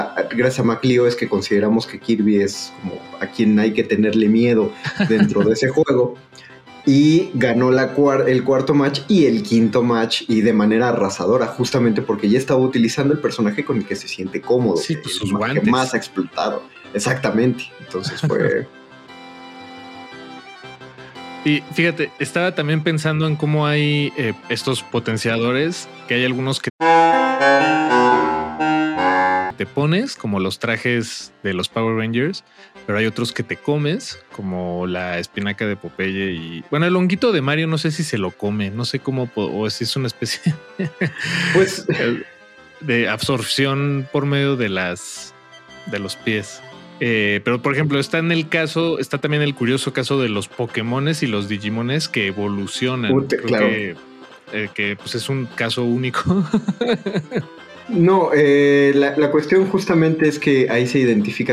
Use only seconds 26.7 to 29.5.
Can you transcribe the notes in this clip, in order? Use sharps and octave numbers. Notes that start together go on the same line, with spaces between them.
E3
C4
C#3
D#3
B2
D#2
D#3
F#2